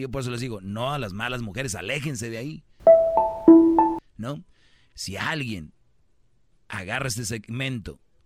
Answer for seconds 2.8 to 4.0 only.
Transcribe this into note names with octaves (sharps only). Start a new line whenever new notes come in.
E5
A5
E4
A5